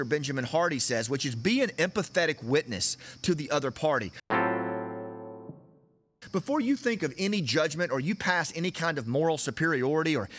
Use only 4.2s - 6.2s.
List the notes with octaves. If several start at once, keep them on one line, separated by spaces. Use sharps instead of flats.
A2 F#3 C4 F4 G4 A4